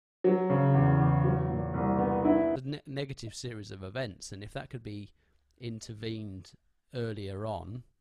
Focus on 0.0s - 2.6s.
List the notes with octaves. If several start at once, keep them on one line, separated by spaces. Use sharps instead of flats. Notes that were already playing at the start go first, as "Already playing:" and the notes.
F#3
C#3
E2
E2
F#3
A#2
C2
B3
E4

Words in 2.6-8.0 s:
a ne- negative series of events. And if that could be intervened earlier on